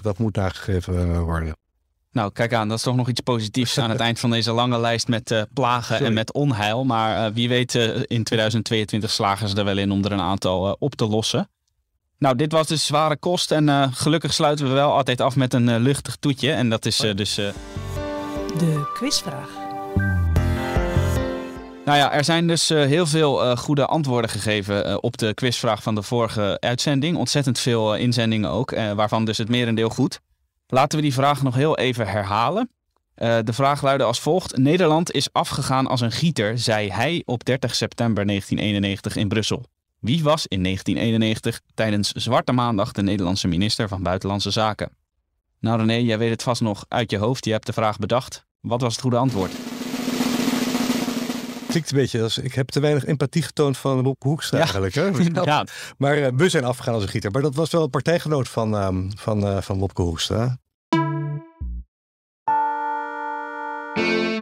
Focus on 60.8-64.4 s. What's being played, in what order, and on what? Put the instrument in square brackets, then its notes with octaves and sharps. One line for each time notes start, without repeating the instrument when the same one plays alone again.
[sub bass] D3 [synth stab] E4
[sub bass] A#1
[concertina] D4 A#4 [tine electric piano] A5
[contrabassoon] F2 [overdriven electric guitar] A3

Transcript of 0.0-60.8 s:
Dat moet nagegeven worden. Nou, kijk aan, dat is toch nog iets positiefs aan het eind van deze lange lijst met uh, plagen Sorry. en met onheil. Maar wie weet, in 2022 slagen ze er wel in om er een aantal op te lossen. Nou, dit was dus zware kost en uh, gelukkig sluiten we wel altijd af met een uh, luchtig toetje. En dat is uh, dus... De quizvraag. Nou ja, er zijn dus heel veel goede antwoorden gegeven op de quizvraag van de vorige uitzending. Ontzettend veel inzendingen ook, waarvan dus het merendeel goed. Laten we die vraag nog heel even herhalen. de vraag luidde als volgt. Nederland is afgegaan als een gieter, zei hij op 30 september 1991 in Brussel. Wie was in 1991 tijdens Zwarte Maandag de Nederlandse minister van Buitenlandse Zaken? Nou René, jij weet het vast nog uit je hoofd. Je hebt de vraag bedacht. Wat was het goede antwoord? Klinkt een beetje als ik heb te weinig empathie getoond van Bob Hoekstra Ja, eigenlijk. Hè? inderdaad. Maar uh, we zijn afgegaan als een gieter. Maar dat was wel een partijgenoot van, um, van, uh, van Hoekstra.